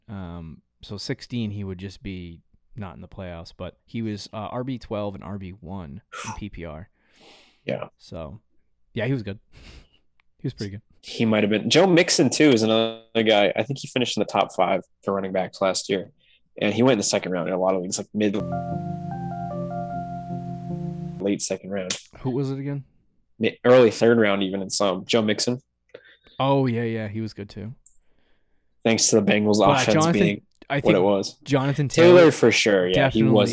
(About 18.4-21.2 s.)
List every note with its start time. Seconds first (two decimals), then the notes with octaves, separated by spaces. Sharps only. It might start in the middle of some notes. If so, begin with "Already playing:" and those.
Already playing: F2 C3 F3 D5
18.52 F5
18.71 G2 D3 F3
19.11 D2 C3 F3 G5
19.31 F5
19.51 C2 C3 F3 D5
19.71 F5
19.90 C2 C3 F3 F5
20.30 D2 C3 F3
20.70 D2 D3 F3